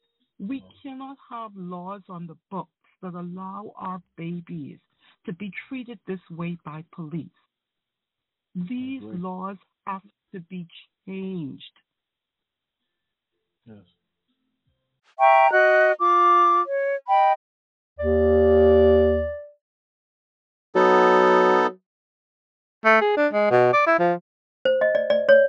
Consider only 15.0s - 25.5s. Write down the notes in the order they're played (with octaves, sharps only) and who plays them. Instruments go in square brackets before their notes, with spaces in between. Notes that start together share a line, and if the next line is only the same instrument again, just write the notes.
[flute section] E5 G5 A#5 C#6
F#4 D#5 F#6
F4 D6
C#5
D#5 G5 B5
[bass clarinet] D#2 [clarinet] D5
[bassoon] F#3 [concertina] B3 D#4 A4
[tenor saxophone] A3
G#4
D4
G#3
B2
D5
E4
F3
[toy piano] C5
D#5
D5
D5
C#5